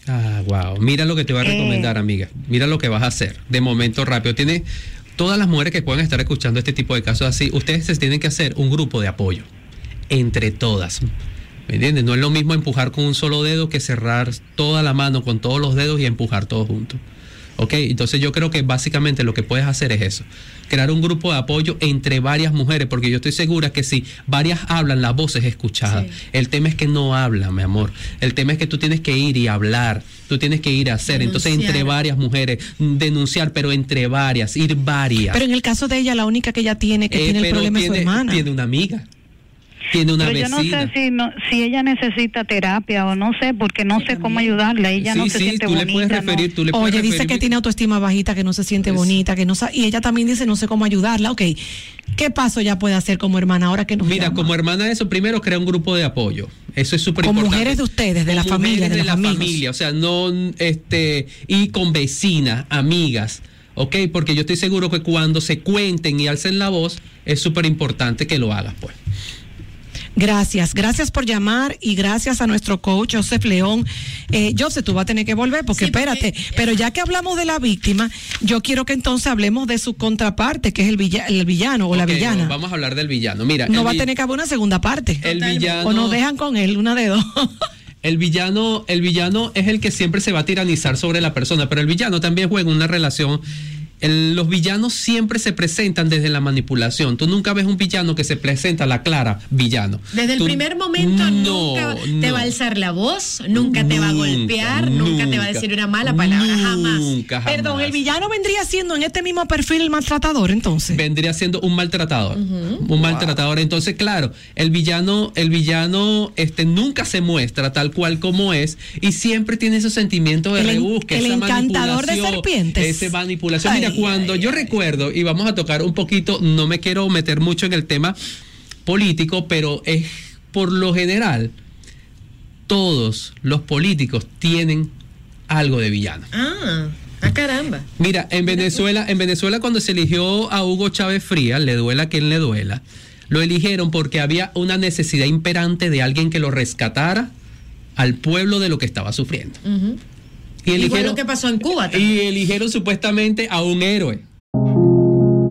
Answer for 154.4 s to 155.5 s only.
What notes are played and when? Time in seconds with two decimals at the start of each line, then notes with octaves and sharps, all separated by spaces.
154.54 C3 G#3
154.76 F3
154.84 C3
154.98 G#3
155.13 C3
155.20 G#3